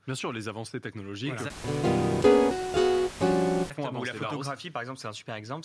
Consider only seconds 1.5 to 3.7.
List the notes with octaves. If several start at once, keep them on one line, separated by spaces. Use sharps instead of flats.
B2 D3
F#2 B2 D#3 G3 B3 F4
A#3 B3 C#4 D4 G#4 B4
F#4
B3 F#4 G#4 F5
F3 G3 C#4 D4 F#4